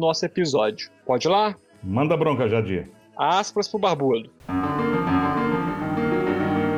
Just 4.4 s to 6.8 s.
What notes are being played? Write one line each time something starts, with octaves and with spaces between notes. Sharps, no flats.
F#2
D3
A#3
F3
F#2
D3
A#3
F3
G2
D#3
A#3
F#3
G2
D#3
A#3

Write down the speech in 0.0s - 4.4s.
nosso episódio. Pode ir lá? Manda bronca, Jadir. Aspas pro Barbudo.